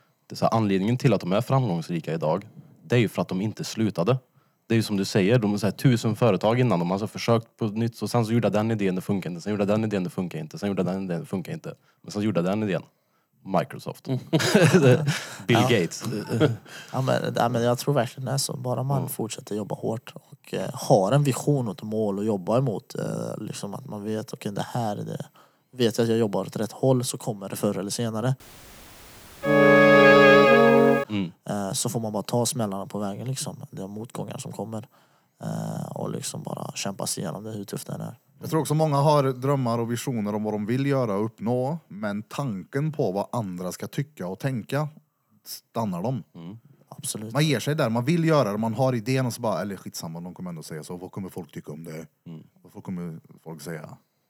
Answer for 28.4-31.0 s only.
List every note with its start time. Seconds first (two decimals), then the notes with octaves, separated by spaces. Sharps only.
29.47 D3 G#3 G#4 C#5
30.47 C#3 A#3